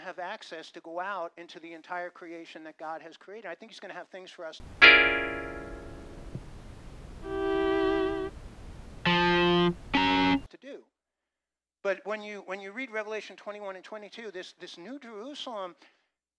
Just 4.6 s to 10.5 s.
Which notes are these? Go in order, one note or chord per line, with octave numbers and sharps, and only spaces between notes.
C#4 E4 F4 G#4 A#4 D5
E4 G4
F3
C#4 A#5